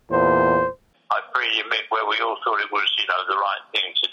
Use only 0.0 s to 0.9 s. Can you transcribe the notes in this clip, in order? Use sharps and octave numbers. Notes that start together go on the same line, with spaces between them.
E2 A#2 C5